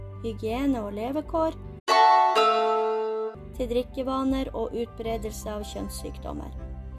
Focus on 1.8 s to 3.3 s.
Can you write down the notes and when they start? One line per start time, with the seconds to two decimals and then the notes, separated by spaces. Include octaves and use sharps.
1.88 F#4 E5 A5 C#6
2.35 A3 F5 E6